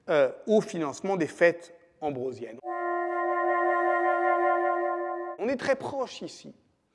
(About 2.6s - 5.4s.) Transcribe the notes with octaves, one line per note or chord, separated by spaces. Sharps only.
F4 D5 D#5 F#5